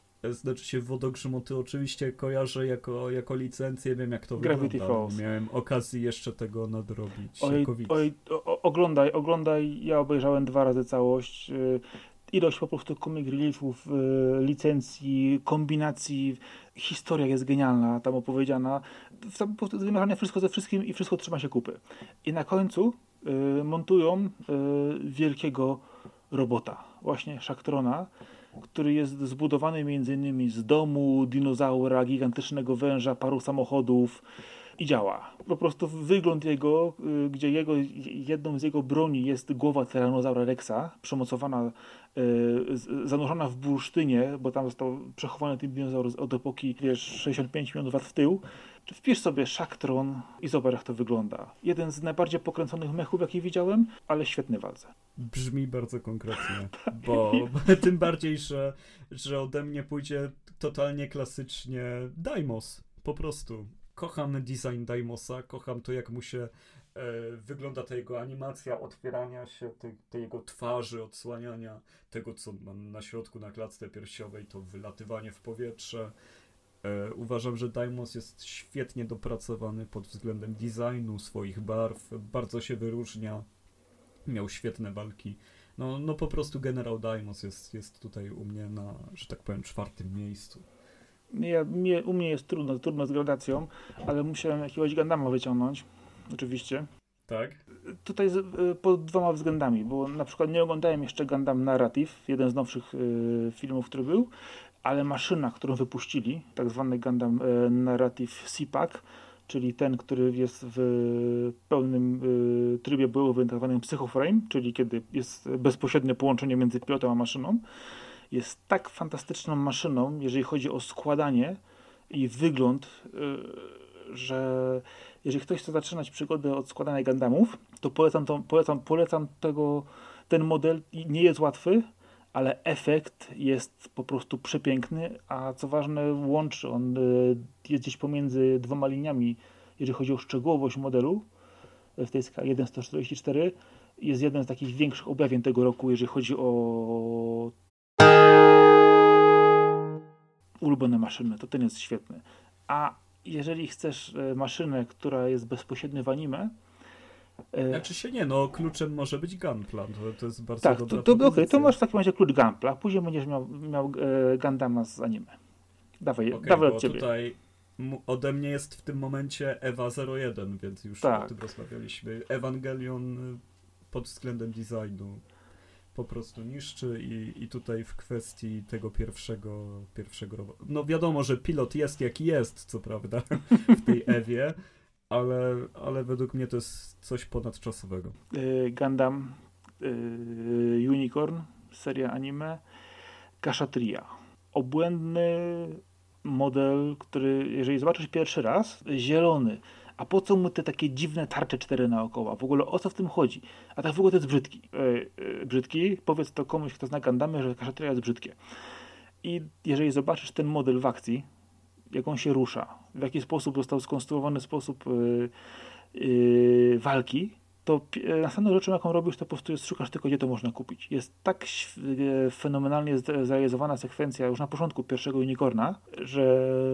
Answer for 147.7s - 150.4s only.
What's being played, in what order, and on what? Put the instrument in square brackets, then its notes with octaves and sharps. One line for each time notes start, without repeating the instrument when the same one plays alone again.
[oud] D#3 [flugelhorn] G#4